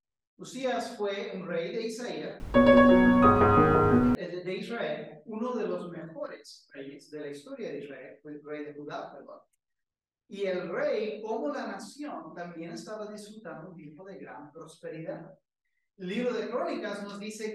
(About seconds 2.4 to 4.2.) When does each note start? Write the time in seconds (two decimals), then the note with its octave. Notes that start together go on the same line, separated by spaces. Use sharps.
2.54 B2 C#5
2.66 C#5
2.71 B2
2.77 C#5
2.89 F#3
3.05 B2
3.22 G#2 D#6
3.41 G#2
3.57 D#3
3.74 G#2
3.91 B2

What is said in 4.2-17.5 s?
eh, de Israel, uno de los mejores reyes de la historia de Israel, fue el rey de Judá, perdón. Y el rey, como la nación, también estaba disfrutando un tiempo de gran prosperidad. El libro de Crónicas nos dice